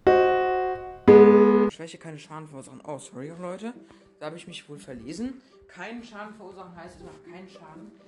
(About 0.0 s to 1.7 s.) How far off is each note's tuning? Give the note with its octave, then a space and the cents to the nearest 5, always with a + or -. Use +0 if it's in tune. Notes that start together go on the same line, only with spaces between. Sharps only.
F#4 +0 C5 +0 D#5 +10
G#3 +0 B3 -20 A4 -40